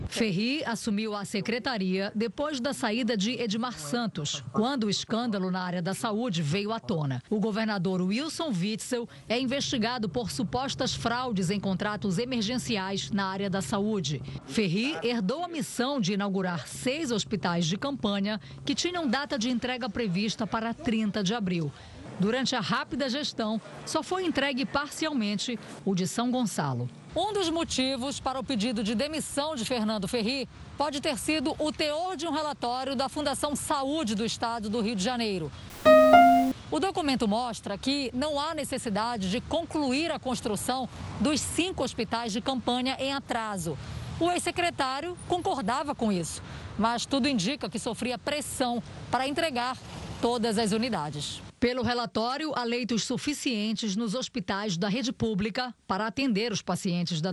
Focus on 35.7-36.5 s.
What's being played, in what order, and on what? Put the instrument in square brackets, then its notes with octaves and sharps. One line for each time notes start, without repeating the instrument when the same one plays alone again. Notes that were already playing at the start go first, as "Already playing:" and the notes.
[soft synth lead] C4 [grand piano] D#5
[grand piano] F5